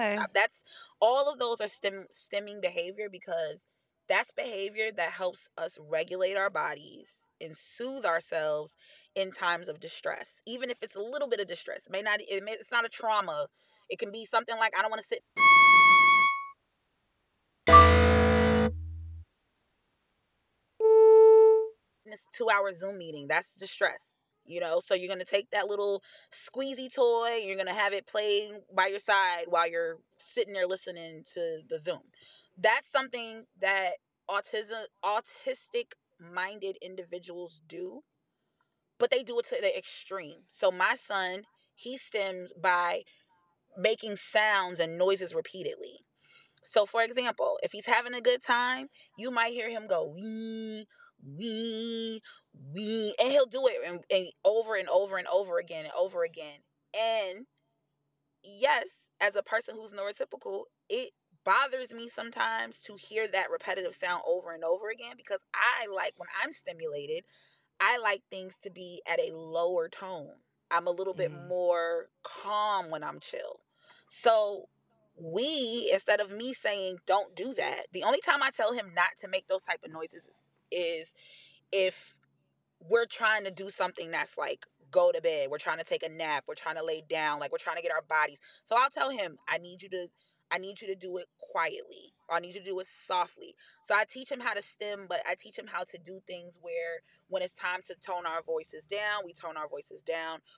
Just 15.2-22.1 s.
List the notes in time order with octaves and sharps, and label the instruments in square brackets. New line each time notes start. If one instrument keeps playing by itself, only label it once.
[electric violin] C#6
[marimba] E2 D6 [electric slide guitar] A3 B4
[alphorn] A4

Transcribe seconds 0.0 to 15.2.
Okay. That's all of those are stim stimming behavior because that's behavior that helps us regulate our bodies and soothe ourselves in times of distress even if it's a little bit of distress. It may not it may, it's not a trauma. It can be something like i don't want to sit